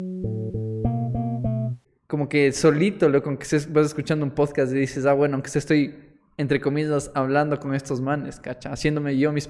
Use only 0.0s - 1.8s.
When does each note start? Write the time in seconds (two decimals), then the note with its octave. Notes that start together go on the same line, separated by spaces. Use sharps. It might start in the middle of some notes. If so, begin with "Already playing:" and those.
Already playing: F#3
0.24 A2
0.54 A2
0.84 B2 A#3
1.14 B2 A#3
1.44 B2 A3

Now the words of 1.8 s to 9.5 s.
como que solito, loco, aunque estés- vas escuchando un podcast y dices, ah, bueno, aunque estoy, entre comillas, hablando con estos manes, cacha, haciéndome yo mis Ajá.